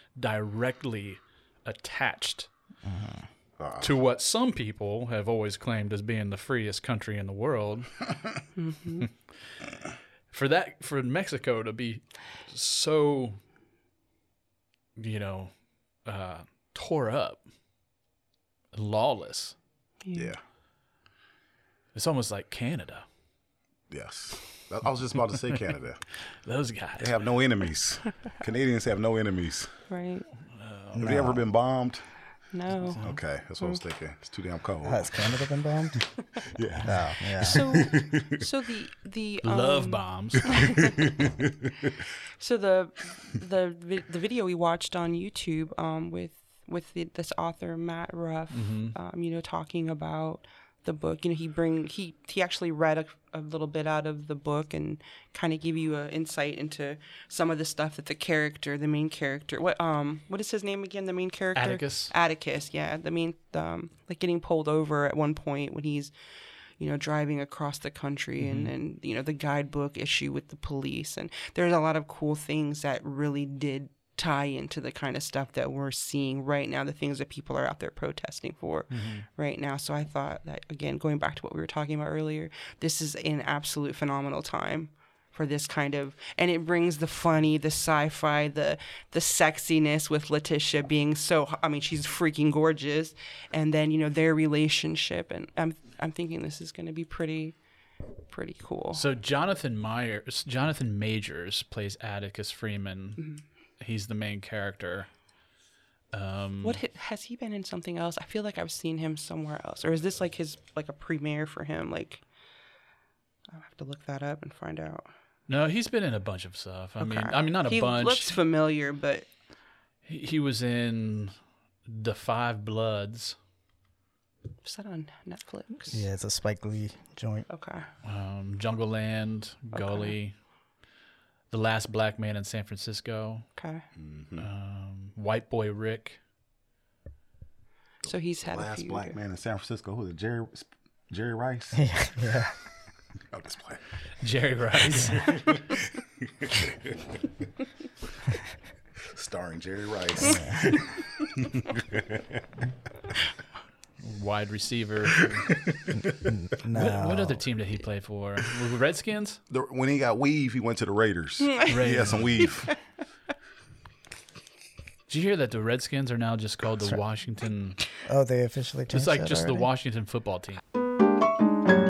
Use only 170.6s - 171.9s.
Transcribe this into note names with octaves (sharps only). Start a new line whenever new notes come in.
B3
G#3 A#3 D4 G4
E5 C#6
G#3 D4 D#4
F#2 A2 G3 F#4 C#5 G#6